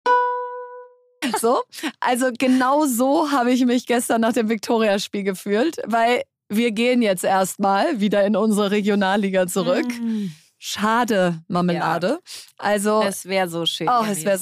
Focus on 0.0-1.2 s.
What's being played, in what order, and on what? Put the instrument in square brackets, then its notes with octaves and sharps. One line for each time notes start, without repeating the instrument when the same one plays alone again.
[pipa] B4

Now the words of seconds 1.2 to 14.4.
So, also genau so habe ich mich gestern nach dem Viktoriaspiel gefühlt, weil wir gehen jetzt erstmal wieder in unsere Regionalliga zurück. Mm. Schade, Marmelade. Also Es wäre so schön. Oh, es wäre gewesen.